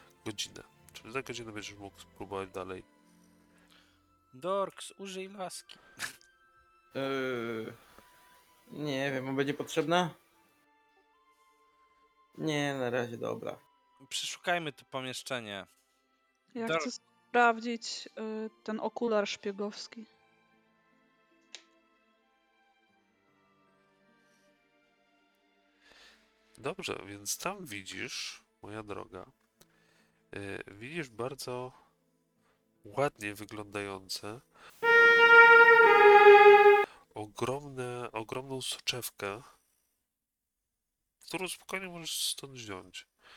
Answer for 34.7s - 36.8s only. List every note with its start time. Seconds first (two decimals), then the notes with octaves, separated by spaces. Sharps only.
34.84 A#4
35.84 G#4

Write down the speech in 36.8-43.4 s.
ogromne, ogromną soczewkę, którą spokojnie możesz stąd wziąć.